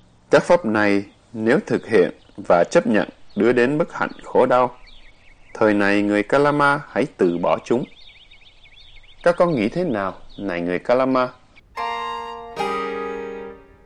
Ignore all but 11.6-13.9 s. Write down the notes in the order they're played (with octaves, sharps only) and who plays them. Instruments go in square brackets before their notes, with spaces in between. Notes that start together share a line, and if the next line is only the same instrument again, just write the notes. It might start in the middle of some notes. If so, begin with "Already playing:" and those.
[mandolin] A#3 A5 C6 [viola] A#5
[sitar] G3 A#4 [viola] C#4 [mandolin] D#4 G#4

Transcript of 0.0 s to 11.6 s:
Các pháp này nếu thực hiện và chấp nhận đưa đến bất hạnh khổ đau, thời này người Kalama hãy từ bỏ chúng. Các con nghĩ thế nào, này người Kalama?